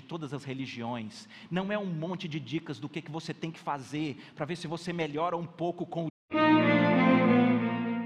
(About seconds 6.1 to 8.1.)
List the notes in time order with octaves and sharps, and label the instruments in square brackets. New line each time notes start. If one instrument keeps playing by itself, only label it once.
[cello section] A#2 F3 A3 D#4
D4
C4
B3
A#3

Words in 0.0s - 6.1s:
todas as religiões, não é um monte de dicas do que, que você tem que fazer para ver se você melhora um pouco com o